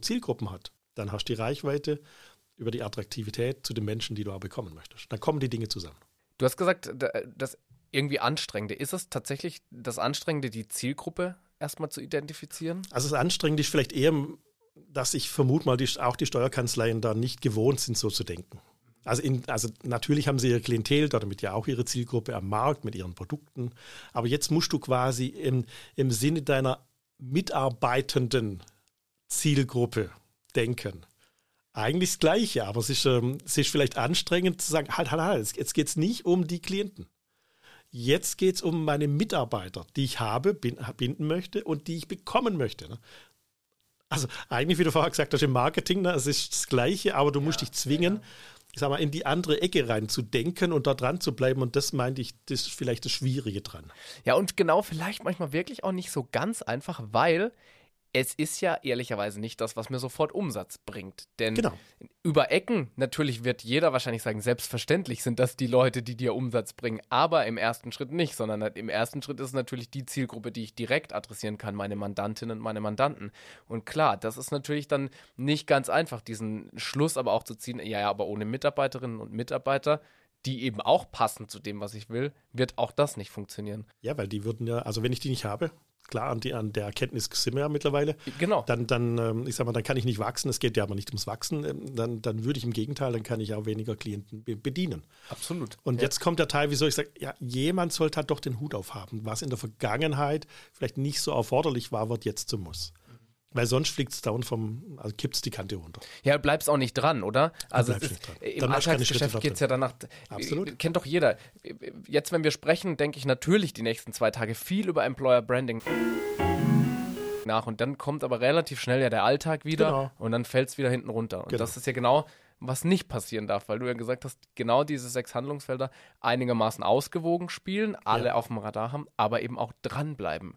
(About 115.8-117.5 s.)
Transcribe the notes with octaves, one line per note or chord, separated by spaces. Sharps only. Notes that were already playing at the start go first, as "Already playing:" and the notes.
A#3 D4 E4 F4 A#4 B4
G#4
F2 C#4 E4 G4 F5 G#5
C#3 E3 G#3 A#3
F#3 B3
G#4